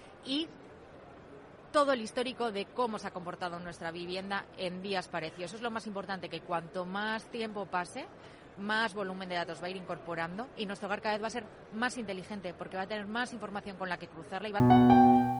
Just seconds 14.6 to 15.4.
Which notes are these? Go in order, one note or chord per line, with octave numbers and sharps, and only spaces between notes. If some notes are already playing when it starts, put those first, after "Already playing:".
Already playing: B2
F#5
G5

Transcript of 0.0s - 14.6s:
Y todo el histórico de cómo se ha comportado nuestra vivienda en días parecidos. Eso es lo más importante, que cuanto más tiempo pase, más volumen de datos va a ir incorporando y nuestro hogar cada vez va a ser más inteligente porque va a tener más información con la que cruzarla y va